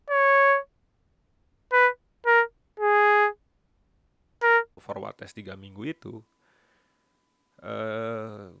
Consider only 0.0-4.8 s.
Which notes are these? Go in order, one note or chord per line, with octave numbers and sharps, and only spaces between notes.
C#5
B4
A#4
G#4
A#4